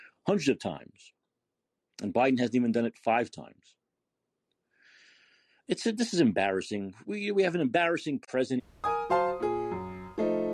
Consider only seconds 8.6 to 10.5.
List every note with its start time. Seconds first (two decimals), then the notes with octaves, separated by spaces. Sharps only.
8.84 A#4 G#5 D#6
9.10 F#3 C5 F5 A5 C6
9.40 A#2 G#4
9.71 F#2
10.18 F3 A3 D#4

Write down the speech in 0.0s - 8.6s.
hundreds of times. And Biden hasn't even done it five times. It's a, this is embarrassing. We we have an embarrassing president.